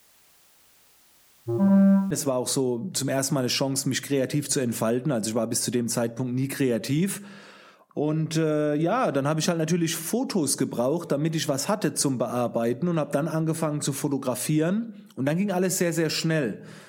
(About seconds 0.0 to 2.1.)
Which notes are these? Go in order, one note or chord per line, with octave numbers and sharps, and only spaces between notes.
A#2
G3
G3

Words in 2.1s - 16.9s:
Es war auch so zum ersten Mal eine Chance, mich kreativ zu entfalten. Also ich war bis zu dem Zeitpunkt nie kreativ. Und äh, ja, dann habe ich halt natürlich Fotos gebraucht, damit ich was hatte zum Bearbeiten und habe dann angefangen zu fotografieren. Und dann ging alles sehr, sehr schnell.